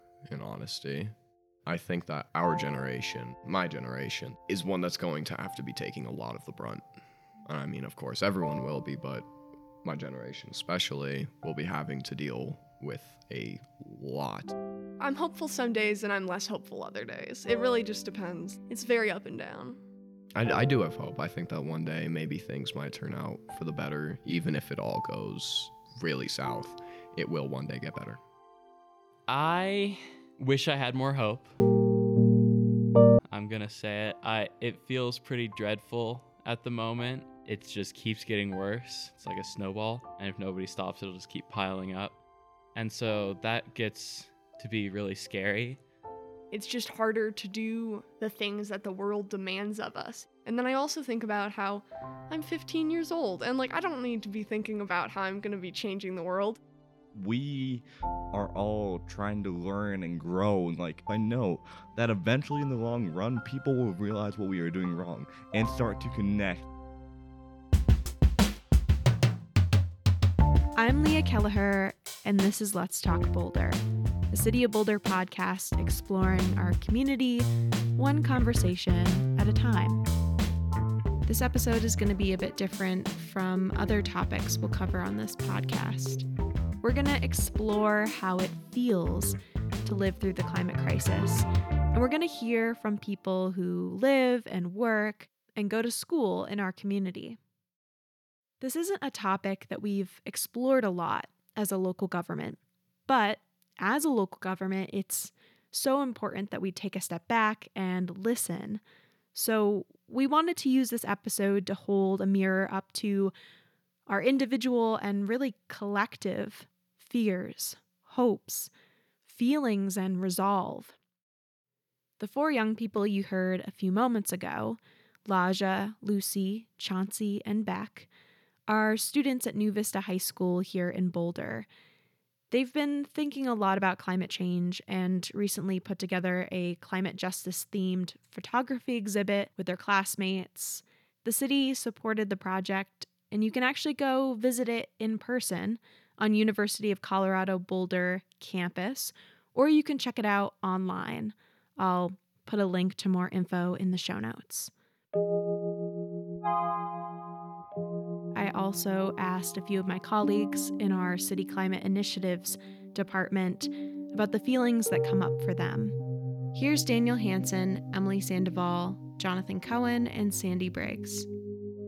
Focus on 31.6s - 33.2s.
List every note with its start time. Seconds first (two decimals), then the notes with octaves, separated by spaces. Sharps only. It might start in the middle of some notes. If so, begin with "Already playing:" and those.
Already playing: A#2 G3 A#3 G4 A#4
32.16 A#2 G3 A#3
32.95 A#2 G3 A#3 A#4 D5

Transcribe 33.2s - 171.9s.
I'm going to say it. I it feels pretty dreadful at the moment. It just keeps getting worse. It's like a snowball, and if nobody stops, it'll just keep piling up. And so that gets to be really scary. It's just harder to do the things that the world demands of us. And then I also think about how I'm 15 years old and like I don't need to be thinking about how I'm going to be changing the world. We are all trying to learn and grow. And like, I know that eventually in the long run, people will realize what we are doing wrong and start to connect. I'm Leah Kelleher, and this is Let's Talk Boulder, the City of Boulder podcast exploring our community one conversation at a time. This episode is going to be a bit different from other topics we'll cover on this podcast. We're going to explore how it feels to live through the climate crisis. And we're going to hear from people who live and work and go to school in our community. This isn't a topic that we've explored a lot as a local government, but as a local government, it's so important that we take a step back and listen. So, we wanted to use this episode to hold a mirror up to our individual and really collective fears, hopes, feelings, and resolve. The four young people you heard a few moments ago, Lahja, Lucy, Chauncey, and Beck, are students at New Vista High School here in Boulder. They've been thinking a lot about climate change and recently put together a climate justice themed photography exhibit with their classmates. The city supported the project, and you can actually go visit it in person on University of Colorado Boulder campus, or you can check it out online. I'll put a link to more info in the show notes. I also asked a few of my colleagues in our City Climate Initiatives department about the feelings that come up for them. Here's Daniel Hanson, Emily Sandoval, Jonathan Koehn, and Sandy Briggs.